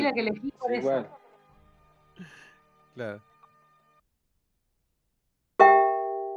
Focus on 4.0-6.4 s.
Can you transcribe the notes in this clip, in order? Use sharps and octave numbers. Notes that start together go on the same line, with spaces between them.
G4 A#4 E5 G5